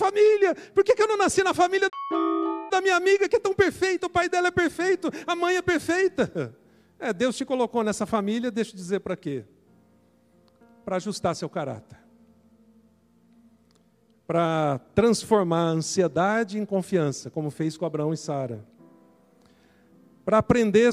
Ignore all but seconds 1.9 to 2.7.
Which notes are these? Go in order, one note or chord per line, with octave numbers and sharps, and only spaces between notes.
C#6
E4 G4 E5 F5 D6 D#6
E5 A5